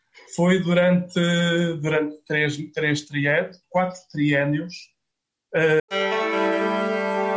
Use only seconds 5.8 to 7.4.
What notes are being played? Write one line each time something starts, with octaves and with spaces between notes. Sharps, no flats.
G3 A4
A3
E4
G3
G3 A3
A3
G4